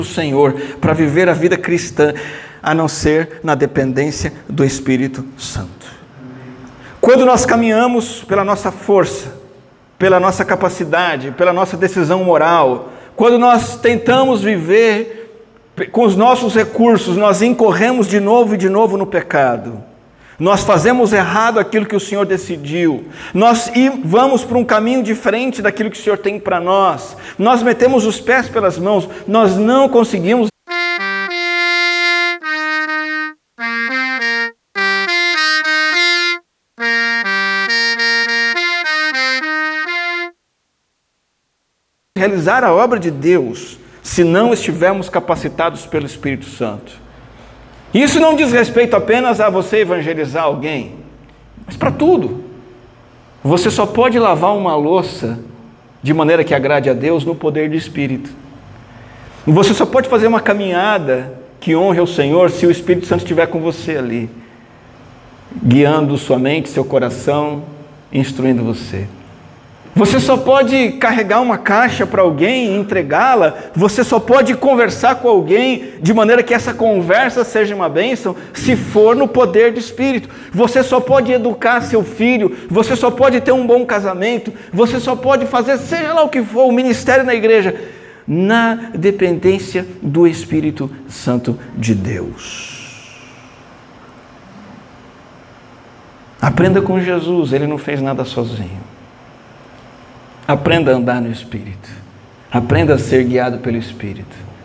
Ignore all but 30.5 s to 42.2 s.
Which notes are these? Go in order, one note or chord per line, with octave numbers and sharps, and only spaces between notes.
F4
G3 G4
F4
D#4
D#4
A#3
C4
A#3 A#4
G3 G4
F4
D#4
D#4
F4
A#3 A#4
G3 G4
A#3 A#4
A#3 A#4
A#3 A#4
F4
D#4
C4
D#4
F4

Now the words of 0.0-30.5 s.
Senhor, para viver a vida cristã, a não ser na dependência do Espírito Santo. Quando nós caminhamos pela nossa força, pela nossa capacidade, pela nossa decisão moral, quando nós tentamos viver com os nossos recursos, nós incorremos de novo e de novo no pecado. Nós fazemos errado aquilo que o Senhor decidiu. Nós vamos para um caminho diferente daquilo que o Senhor tem para nós. Nós metemos os pés pelas mãos. Nós não conseguimos